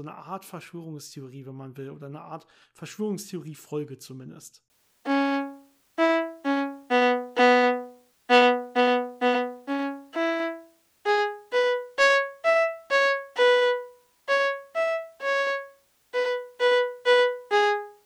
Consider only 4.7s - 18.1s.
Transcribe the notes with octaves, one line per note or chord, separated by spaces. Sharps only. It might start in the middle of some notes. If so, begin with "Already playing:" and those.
C#4
E4
C#4
B3
B3
B3
B3
B3
C#4
E4
G#4
B4
C#5
E5
C#5
B4
C#5
E5
C#5
B4
B4
B4
G#4